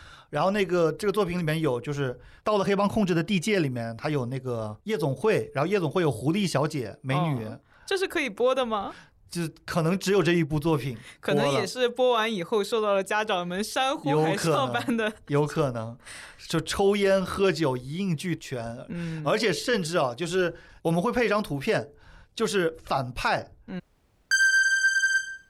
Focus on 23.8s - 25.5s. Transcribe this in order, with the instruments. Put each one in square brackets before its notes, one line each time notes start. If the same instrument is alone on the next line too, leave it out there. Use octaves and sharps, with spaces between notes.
[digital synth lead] G6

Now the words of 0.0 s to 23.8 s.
然后那个这个作品里面有，就是到了黑帮控制的地界里面，它有那个夜总会，然后夜总会有狐狸小姐、美女，哦这是可以播的吗？就可能只有这一部作品，可能也是播完以后受到了家长们山呼海啸般的， 有可能，就抽烟喝酒一应俱全，嗯，而且甚至啊，就是我们会配一张图片，就是反派嗯。